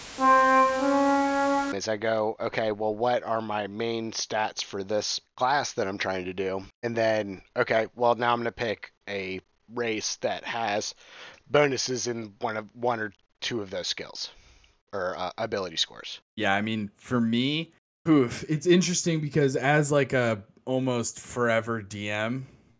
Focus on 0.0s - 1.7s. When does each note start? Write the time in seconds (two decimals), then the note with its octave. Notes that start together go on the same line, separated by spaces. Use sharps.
0.20 C4
0.80 C#4